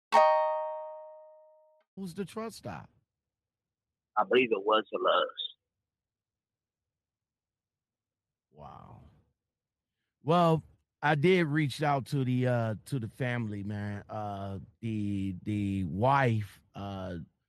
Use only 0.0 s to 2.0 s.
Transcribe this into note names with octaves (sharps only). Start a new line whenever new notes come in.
D#5 G5 A#5 C#6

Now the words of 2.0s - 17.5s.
was the truck stop? I believe it was the Loves. Wow. Well, I did reach out to the uh to the family, man. Uh the the wife uh